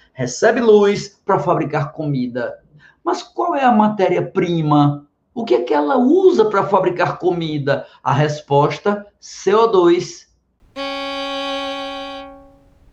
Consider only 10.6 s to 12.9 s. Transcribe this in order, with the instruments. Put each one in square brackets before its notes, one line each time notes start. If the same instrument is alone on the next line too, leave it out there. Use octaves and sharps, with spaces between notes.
[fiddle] C#4 G5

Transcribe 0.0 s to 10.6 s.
Recebe luz para fabricar comida. Mas qual é a matéria-prima? O que é que ela usa para fabricar comida? A resposta: CO2